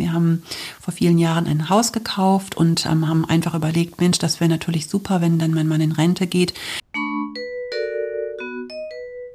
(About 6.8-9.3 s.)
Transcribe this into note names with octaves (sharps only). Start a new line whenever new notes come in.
A3 D4 B5 C#6
B4
F#4 A4 A#4 D5
B3 F#4
D#5
B4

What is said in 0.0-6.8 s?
Wir haben vor vielen Jahren ein Haus gekauft und ähm, haben einfach überlegt, Mensch, das wäre natürlich super, wenn dann mein Mann in Rente geht,